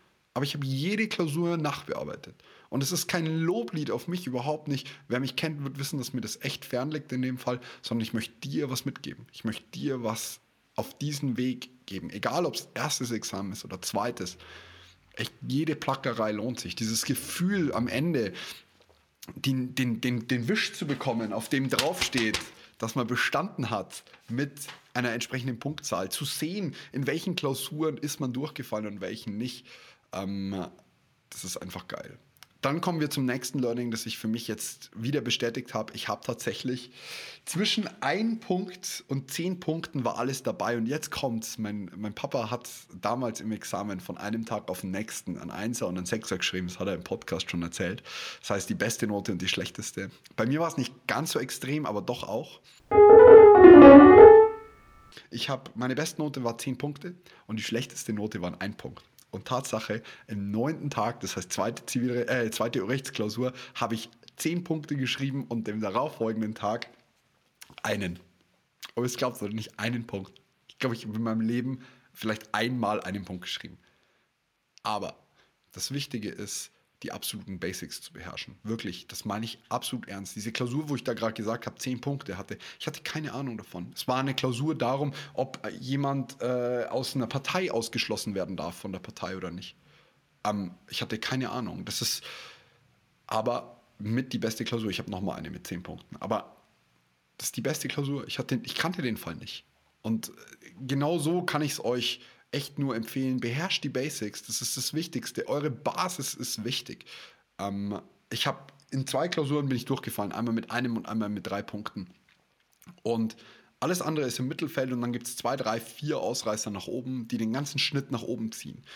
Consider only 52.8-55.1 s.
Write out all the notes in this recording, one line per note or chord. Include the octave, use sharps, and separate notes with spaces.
G#4
A4
B4
A4
G#4
F#4
F4
D4
C#4
D4
F#4
G#4
A4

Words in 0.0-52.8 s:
Aber ich habe jede Klausur nachbearbeitet. Und es ist kein Loblied auf mich, überhaupt nicht. Wer mich kennt, wird wissen, dass mir das echt fernliegt in dem Fall, sondern ich möchte dir was mitgeben. Ich möchte dir was auf diesen Weg geben. Egal, ob es erstes Examen ist oder zweites. Echt, jede Plackerei lohnt sich. Dieses Gefühl am Ende, den, den, den, den Wisch zu bekommen, auf dem draufsteht, dass man bestanden hat mit einer entsprechenden Punktzahl, zu sehen, in welchen Klausuren ist man durchgefallen und welchen nicht. Ähm, das ist einfach geil. Dann kommen wir zum nächsten Learning, das ich für mich jetzt wieder bestätigt habe. Ich habe tatsächlich zwischen ein Punkt und zehn Punkten war alles dabei. Und jetzt kommt's. Mein, mein Papa hat damals im Examen von einem Tag auf den nächsten ein Einser und ein Sechser geschrieben. Das hat er im Podcast schon erzählt. Das heißt, die beste Note und die schlechteste. Bei mir war es nicht ganz so extrem, aber doch auch.